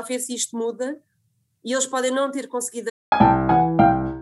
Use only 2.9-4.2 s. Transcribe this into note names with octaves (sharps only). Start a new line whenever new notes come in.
G#5
C2 G5 A5
E3 F#5 G#5
C2 F5 G5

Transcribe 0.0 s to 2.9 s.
ver se isto muda, e eles podem não ter conseguido